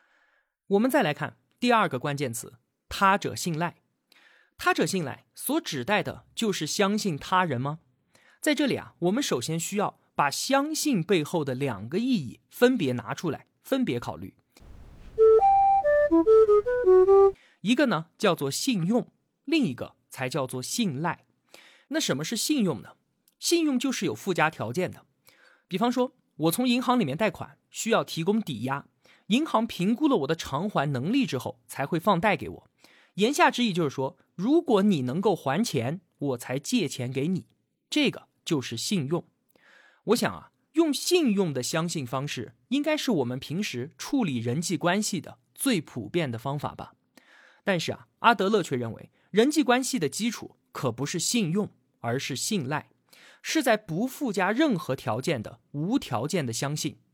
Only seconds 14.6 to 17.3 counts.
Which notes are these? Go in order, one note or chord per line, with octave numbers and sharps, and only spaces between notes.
A4
G5
D5
E4
A4
G#4
B4
F#4
G4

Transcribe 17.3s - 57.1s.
一个呢叫做信用，另一个才叫做信赖。那什么是信用呢？信用就是有附加条件的。比方说，我从银行里面贷款，需要提供抵押，银行评估了我的偿还能力之后，才会放贷给我。言下之意就是说，如果你能够还钱，我才借钱给你。这个就是信用。我想啊，用信用的相信方式，应该是我们平时处理人际关系的最普遍的方法吧。但是啊，阿德勒却认为，人际关系的基础可不是信用，而是信赖。是在不附加任何条件的无条件的相信，